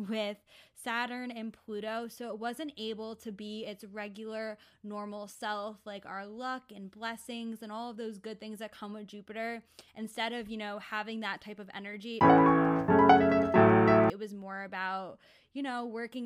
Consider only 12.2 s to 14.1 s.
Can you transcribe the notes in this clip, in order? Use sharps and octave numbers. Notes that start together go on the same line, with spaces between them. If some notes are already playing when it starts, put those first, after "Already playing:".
A1 A2 E3 C#4 B5
F#5
B5
C#6
F#2 C#3 A3 C#4 A5
B5
F#5
E5
E5
E5
A1 A2 F#3 E5
E5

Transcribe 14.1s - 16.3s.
it was more about, you know, working